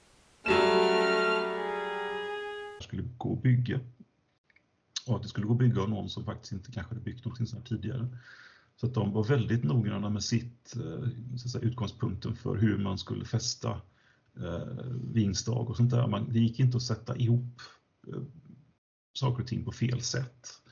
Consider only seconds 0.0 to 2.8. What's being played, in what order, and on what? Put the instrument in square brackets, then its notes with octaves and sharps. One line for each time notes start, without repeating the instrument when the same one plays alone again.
[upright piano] F#3 G3 E7 [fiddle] A3 F6
[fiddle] G#4